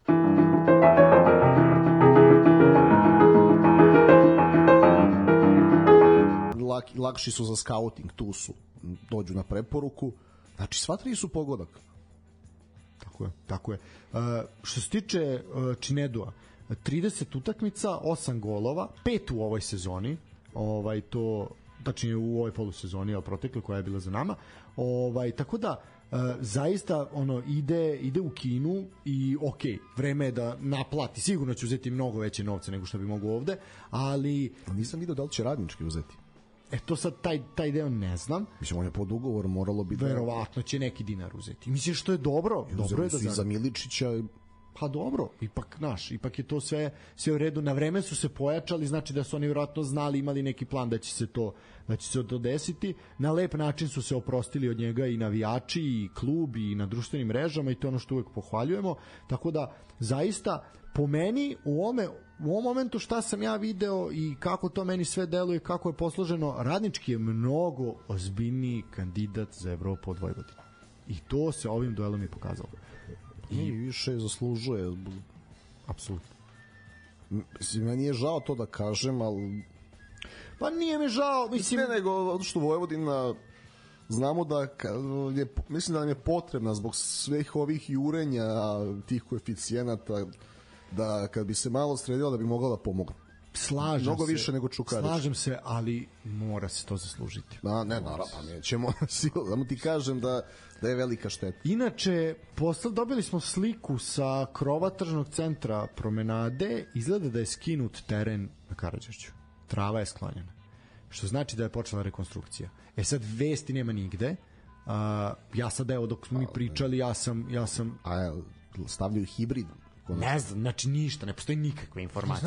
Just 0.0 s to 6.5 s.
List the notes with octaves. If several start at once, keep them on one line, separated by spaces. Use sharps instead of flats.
E3
G2
E3
E3
E3 C5
E2 E5
E3 C#5
F2 C5
F2 A#4
C3
E3
E3
E3
C3 G#4
E3 G#4
E3
E3
C#3 A#4
E2
G#2
E3
E3 G#4
G#2
E3
E2
E3 G#4
E3 A#4
E3 C5
E3
E2
E3
E3 C5
F2
G2
G2
E3 A#4
G2
E3
E3
E2 G#4
E2
G2